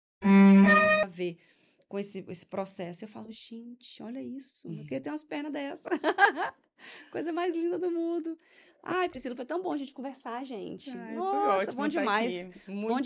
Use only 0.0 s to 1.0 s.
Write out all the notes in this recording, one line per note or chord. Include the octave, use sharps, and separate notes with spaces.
G3
D#5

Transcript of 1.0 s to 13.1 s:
a ver com esse, esse processo. Eu falo, gente, olha isso. Uhum. Eu queria ter umas pernas dessa. coisa mais linda do mundo. Ai, Priscila, foi tão bom a gente conversar, gente. Ai, foi Nossa, bom demais. Bom Muito